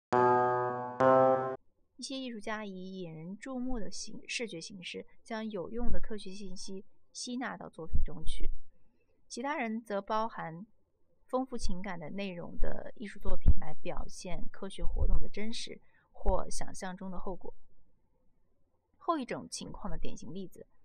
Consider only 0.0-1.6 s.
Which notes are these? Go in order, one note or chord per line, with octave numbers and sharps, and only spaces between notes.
B2
C3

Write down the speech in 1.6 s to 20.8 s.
一些艺术家以引人注目的形视觉形式将有用的科学信息吸纳到作品中去，其他人则包含。丰富情感的内容的艺术作品来表现科学活动的真实或想象中的后果。后一种情况的典型例子